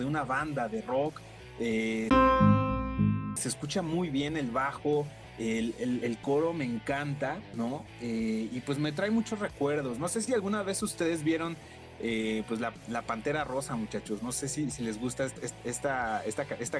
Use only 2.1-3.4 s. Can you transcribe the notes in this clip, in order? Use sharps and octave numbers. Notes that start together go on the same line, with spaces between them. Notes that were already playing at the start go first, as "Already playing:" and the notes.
A#1 C4
G#2 D#3 G#3
A#1
G#2 D#3 G#3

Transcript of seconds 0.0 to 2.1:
de una banda de rock. Eh,